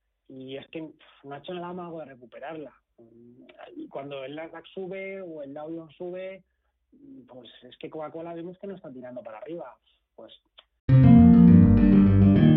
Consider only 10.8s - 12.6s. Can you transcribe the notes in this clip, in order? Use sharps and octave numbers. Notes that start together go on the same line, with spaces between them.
C3
F2 A#3
F2
F2
G2
G1
G2
G1 G3
G2
G2
A#2 D#3